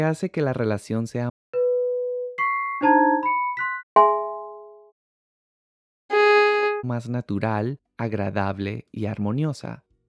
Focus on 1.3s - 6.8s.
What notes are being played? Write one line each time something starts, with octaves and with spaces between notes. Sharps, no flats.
B4
C#6 B6 C7
D4 D#4 C5 A5 A#5 G#6
B5 C#7
C6 F#6 B6
G#4 E5 G#5 C6
G#4